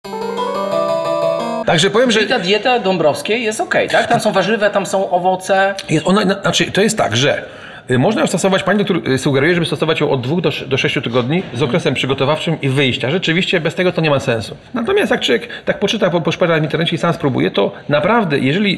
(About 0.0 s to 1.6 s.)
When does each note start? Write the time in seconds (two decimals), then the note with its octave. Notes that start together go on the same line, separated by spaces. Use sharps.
0.05 G3
0.13 A4
0.21 G3 A#4
0.29 C5
0.37 D4 B4
0.47 C#5
0.55 G3 D5
0.64 D#5
0.72 E3 D5
0.89 E3
1.05 E3 D5
1.22 E3 C#5
1.39 A#3 C5